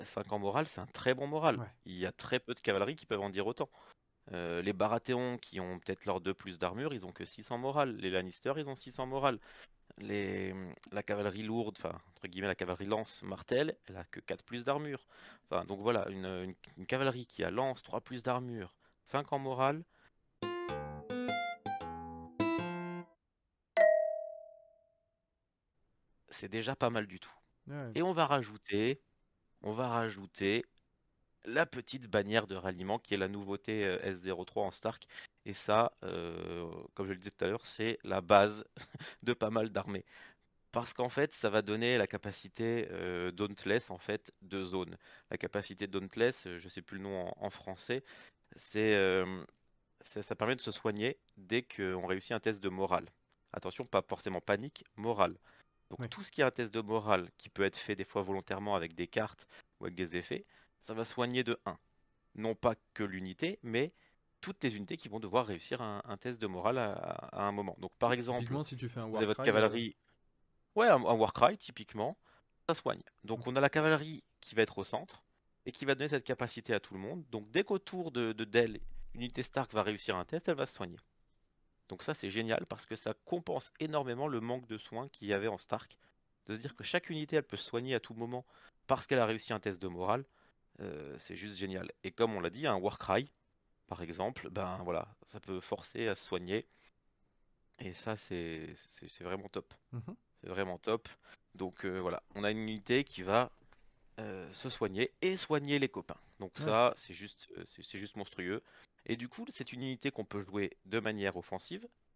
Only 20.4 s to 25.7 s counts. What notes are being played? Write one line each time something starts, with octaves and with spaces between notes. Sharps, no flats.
F4
D2
B3
F5
G5
E2
E4
F3
D#5 E5